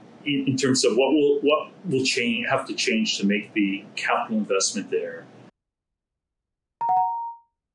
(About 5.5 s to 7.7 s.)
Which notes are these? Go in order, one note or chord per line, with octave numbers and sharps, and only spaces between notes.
A#5
F#5
A#5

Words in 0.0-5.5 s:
in, in terms of what will what will change have to change to make the capital investment there